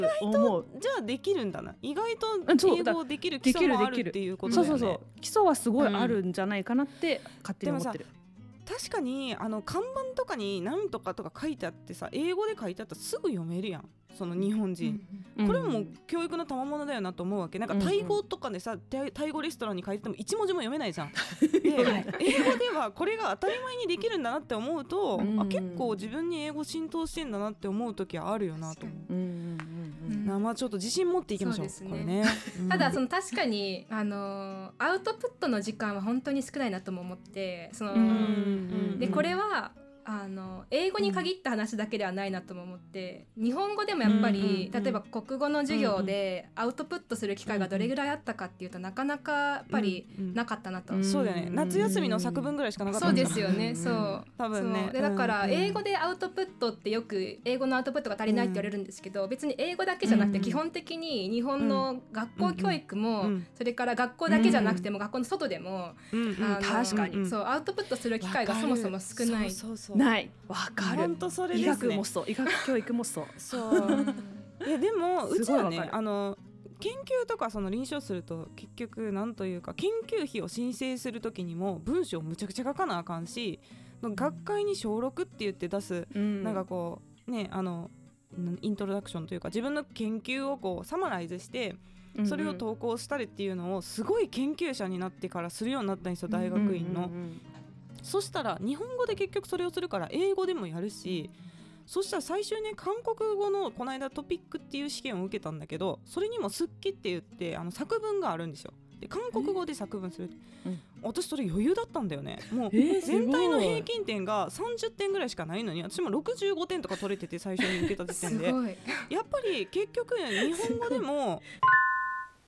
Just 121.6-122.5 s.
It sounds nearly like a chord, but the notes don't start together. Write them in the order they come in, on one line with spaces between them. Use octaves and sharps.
C6 F#6 A6